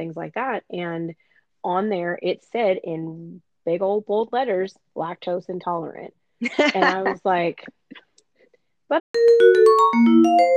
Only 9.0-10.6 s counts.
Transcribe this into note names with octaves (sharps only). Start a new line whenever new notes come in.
A#4
A#4
F#4
A4
C#6
A#5
A#3
E4
F5
C5